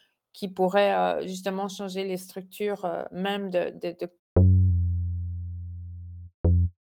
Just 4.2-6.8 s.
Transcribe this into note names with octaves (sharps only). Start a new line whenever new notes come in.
F#2
F2
F2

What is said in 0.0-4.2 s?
qui pourraient euh, justement changer les structures euh, même de,